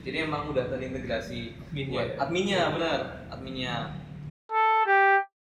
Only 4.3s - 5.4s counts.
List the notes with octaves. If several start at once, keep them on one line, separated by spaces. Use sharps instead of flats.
A4
G4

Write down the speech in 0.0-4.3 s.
Jadi emang udah terintegrasi Adminnya buat ya? adminnya benar, adminnya.